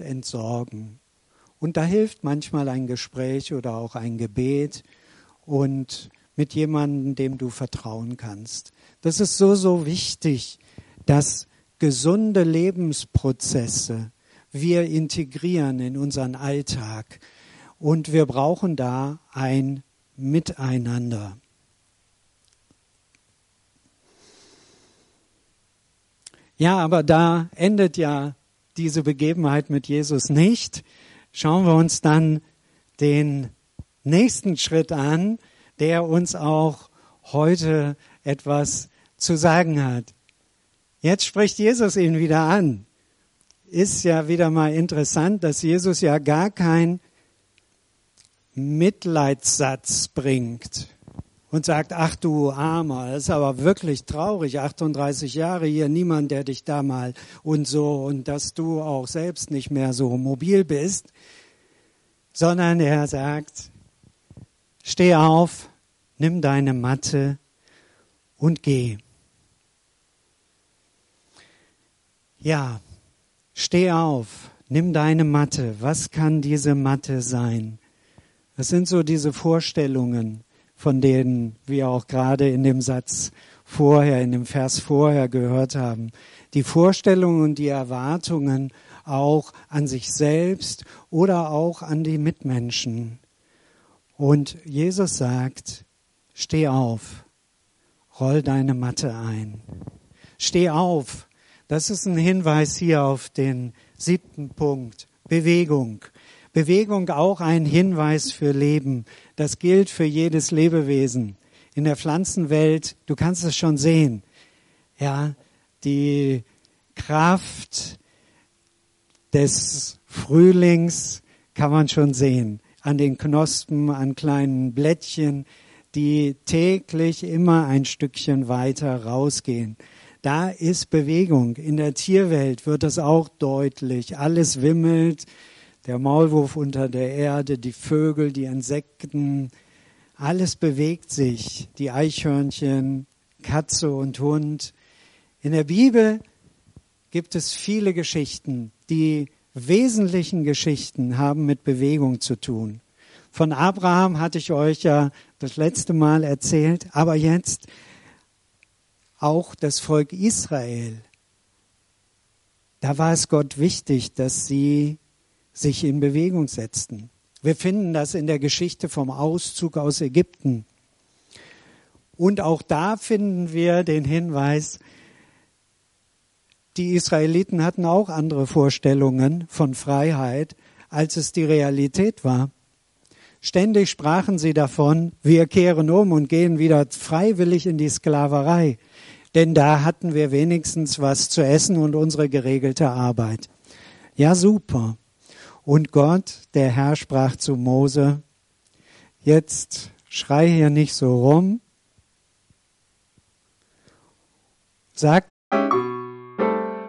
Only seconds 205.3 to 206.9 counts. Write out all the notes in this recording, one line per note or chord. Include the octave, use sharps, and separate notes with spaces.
G#3 C#4 G4 E5 G5
B2 C#6
G3 A3 C4 A4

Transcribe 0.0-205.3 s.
entsorgen. Und da hilft manchmal ein Gespräch oder auch ein Gebet und mit jemandem, dem du vertrauen kannst. Das ist so, so wichtig, dass gesunde Lebensprozesse wir integrieren in unseren Alltag. Und wir brauchen da ein Miteinander. Ja, aber da endet ja diese Begebenheit mit Jesus nicht, schauen wir uns dann den nächsten Schritt an, der uns auch heute etwas zu sagen hat. Jetzt spricht Jesus ihn wieder an. Ist ja wieder mal interessant, dass Jesus ja gar kein Mitleidssatz bringt und sagt, ach du Armer, das ist aber wirklich traurig, 38 Jahre hier, niemand, der dich da mal und so und dass du auch selbst nicht mehr so mobil bist, sondern er sagt, steh auf, nimm deine Matte und geh. Ja, steh auf, nimm deine Matte. Was kann diese Matte sein? Das sind so diese Vorstellungen von denen wir auch gerade in dem Satz vorher, in dem Vers vorher gehört haben. Die Vorstellungen und die Erwartungen auch an sich selbst oder auch an die Mitmenschen. Und Jesus sagt, steh auf, roll deine Matte ein. Steh auf. Das ist ein Hinweis hier auf den siebten Punkt. Bewegung. Bewegung auch ein Hinweis für Leben. Das gilt für jedes Lebewesen. In der Pflanzenwelt, du kannst es schon sehen. Ja, die Kraft des Frühlings kann man schon sehen. An den Knospen, an kleinen Blättchen, die täglich immer ein Stückchen weiter rausgehen. Da ist Bewegung. In der Tierwelt wird das auch deutlich. Alles wimmelt, der Maulwurf unter der Erde, die Vögel, die Insekten, alles bewegt sich, die Eichhörnchen, Katze und Hund. In der Bibel gibt es viele Geschichten, die wesentlichen Geschichten haben mit Bewegung zu tun. Von Abraham hatte ich euch ja das letzte Mal erzählt, aber jetzt auch das Volk Israel. Da war es Gott wichtig, dass sie sich in Bewegung setzten. Wir finden das in der Geschichte vom Auszug aus Ägypten. Und auch da finden wir den Hinweis, die Israeliten hatten auch andere Vorstellungen von Freiheit, als es die Realität war. Ständig sprachen sie davon, wir kehren um und gehen wieder freiwillig in die Sklaverei, denn da hatten wir wenigstens was zu essen und unsere geregelte Arbeit. Ja, super. Und Gott, der Herr, sprach zu Mose, jetzt schrei hier nicht so rum, sag